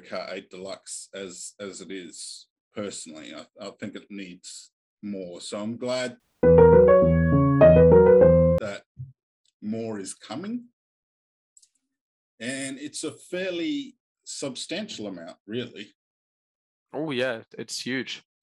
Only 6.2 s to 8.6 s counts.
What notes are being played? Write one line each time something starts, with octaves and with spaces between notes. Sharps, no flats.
E2 B4
A#4
F#3 B4
C#5
E2
C#3
E2 D#5
B4
F#3 A#4
B4
E2 C5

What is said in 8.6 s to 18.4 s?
that more is coming. And it's a fairly substantial amount, really. Oh yeah, it's huge.